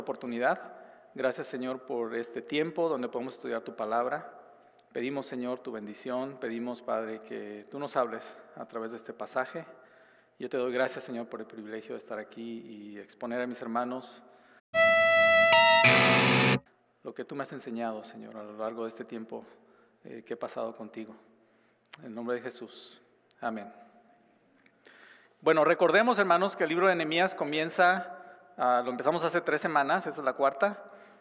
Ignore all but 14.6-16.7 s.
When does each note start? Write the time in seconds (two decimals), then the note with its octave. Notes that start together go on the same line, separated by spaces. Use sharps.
14.76 E5
15.53 A#5
15.85 C2 B2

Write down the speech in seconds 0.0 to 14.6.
oportunidad. Gracias Señor por este tiempo donde podemos estudiar tu palabra. Pedimos Señor tu bendición. Pedimos Padre que tú nos hables a través de este pasaje. Yo te doy gracias Señor por el privilegio de estar aquí y exponer a mis hermanos